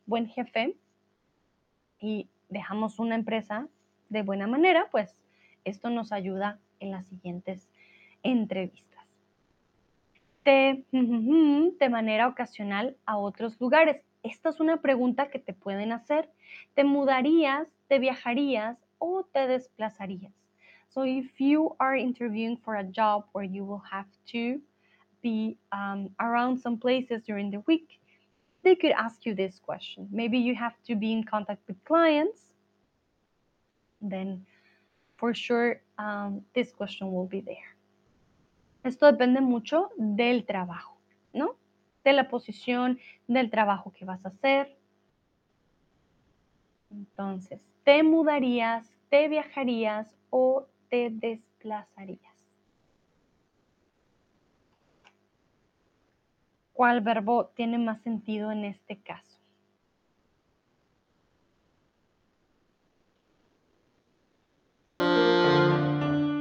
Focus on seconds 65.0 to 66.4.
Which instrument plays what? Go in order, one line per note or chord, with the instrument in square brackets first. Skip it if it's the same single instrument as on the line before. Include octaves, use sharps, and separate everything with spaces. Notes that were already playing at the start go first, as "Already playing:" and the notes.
Already playing: [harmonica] F3 [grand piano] D4
[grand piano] A#3
D3
D4
D4